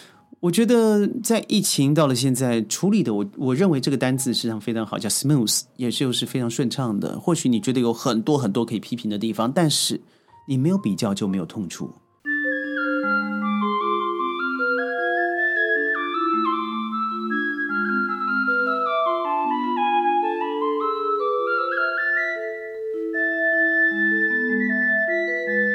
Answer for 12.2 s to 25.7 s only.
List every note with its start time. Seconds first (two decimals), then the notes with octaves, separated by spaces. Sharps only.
12.25 D4 A6
12.44 C5
12.52 G#6
12.64 D4
12.77 F6
12.84 C5
13.03 G#3 F6
13.22 G#3
13.42 G#3 D6
13.61 G#4 C6
13.81 F4 D6
14.00 F4 C6
14.19 C4 D6
14.39 C4 F6
14.59 B4 F6
14.78 F5 G#6
14.97 F4 G#6
15.17 F4 A6
15.36 E5 A6
15.56 A4 G#6
15.75 D4 A6
15.95 F4 D6
16.14 E4 E6
16.33 A3
16.45 C6
16.53 A3 D6
16.72 A3
16.91 A3 E6
17.11 F4
17.30 D4 G#6
17.51 F4
17.69 G#3 F6
17.85 G#6
17.89 C4 F6
18.09 G#3 E6
18.19 E6
18.28 C4 F6
18.47 B4 F6
18.66 E5 E6
18.86 E5 D6
19.06 F4 C6
19.25 D4 A5
19.45 B3
19.51 B5
19.63 F4
19.77 G#5
19.83 F4
20.03 D4 G#5
20.22 A4 A5
20.41 D4 B5
20.61 A4 C6
20.80 G#4 E6
21.00 G#4
21.19 B4 D6
21.39 F4
21.47 F6
21.58 C5 E6
21.72 G#6
21.77 E5 F6
21.97 F4 A6
22.16 E5 B6
22.36 A4
22.55 A4
22.75 A4
22.94 E4
23.14 E5 A6
23.33 E5
23.53 E4
23.72 E4
23.91 G#3
24.11 A4
24.30 B3
24.49 G#3
24.60 B6
24.69 E5 A6
24.88 E5
25.08 F4 B6
25.28 B4
25.47 G#3 A6